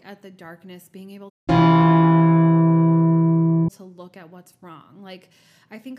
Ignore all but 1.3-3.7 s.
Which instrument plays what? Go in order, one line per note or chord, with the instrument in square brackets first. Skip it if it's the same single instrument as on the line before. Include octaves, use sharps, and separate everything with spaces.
[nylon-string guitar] C3 E3 C#4 F4